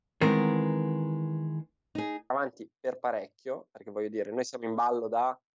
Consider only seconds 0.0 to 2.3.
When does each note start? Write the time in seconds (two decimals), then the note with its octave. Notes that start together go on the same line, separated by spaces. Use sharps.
0.21 D#3 E3 G#3 B3 C4 A#4
1.95 D#4 G#4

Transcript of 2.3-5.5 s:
avanti per parecchio, perché voglio dire, noi siamo in ballo da